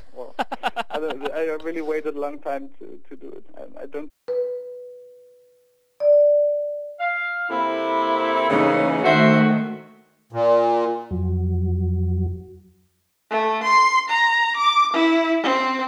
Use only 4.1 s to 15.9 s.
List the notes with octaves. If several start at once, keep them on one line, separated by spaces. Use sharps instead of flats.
B4
D5
F5
C3 A#3 C4 E4 A4
C#3 E3 A#3 C#4 D#4
D#3 A3 F#4 A4 C5 E5
A#2
F2 F#3
A3
C6
A#5
D6
E4
C4